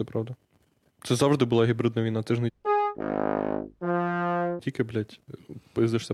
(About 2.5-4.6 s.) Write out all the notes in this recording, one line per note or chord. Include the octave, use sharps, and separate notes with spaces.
G#4
G#1
F3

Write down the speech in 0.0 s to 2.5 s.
правда. Це завжди була гібридна війна. Ти ж не